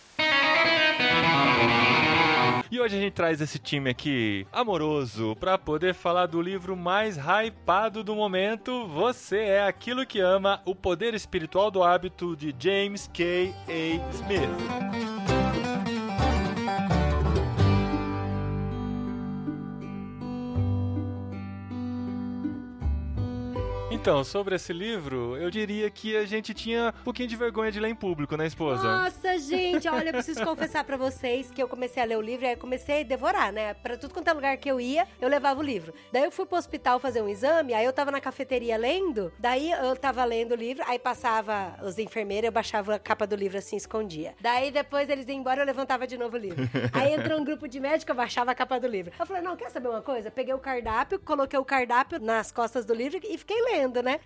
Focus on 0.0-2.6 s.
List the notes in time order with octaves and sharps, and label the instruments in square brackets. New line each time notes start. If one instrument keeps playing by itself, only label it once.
[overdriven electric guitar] D#4
C#4
D#4
E4
E4
D#4
B3
E3
E3
C#3
B2
A#2
A#2
B2
D#3
D#3
E3
D#3
B2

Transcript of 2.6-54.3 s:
E hoje a gente traz esse time aqui amoroso para poder falar do livro mais hypado do momento. Você é aquilo que ama o poder espiritual do hábito de James K. A. Smith. Então, sobre esse livro, eu diria que a gente tinha um pouquinho de vergonha de ler em público, né, esposa? Nossa, gente, olha, eu preciso confessar pra vocês que eu comecei a ler o livro e aí eu comecei a devorar, né? Pra tudo quanto é lugar que eu ia, eu levava o livro. Daí eu fui pro hospital fazer um exame, aí eu tava na cafeteria lendo, daí eu tava lendo o livro, aí passava os enfermeiros, eu baixava a capa do livro assim, escondia. Daí depois eles iam embora, eu levantava de novo o livro. Aí entrou um grupo de médicos, eu baixava a capa do livro. Eu falei, não, quer saber uma coisa? Peguei o cardápio, coloquei o cardápio nas costas do livro e fiquei lendo, né?